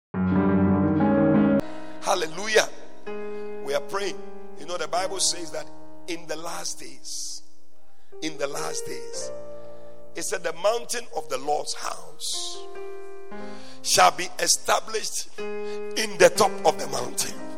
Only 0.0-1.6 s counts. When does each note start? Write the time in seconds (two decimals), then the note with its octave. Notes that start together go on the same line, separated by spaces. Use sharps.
0.14 F#2
0.31 D3 G3
0.48 F#2
0.66 D3 G3
0.83 D#3
1.00 G#3 C#4
1.17 D#3
1.34 G#3 C#4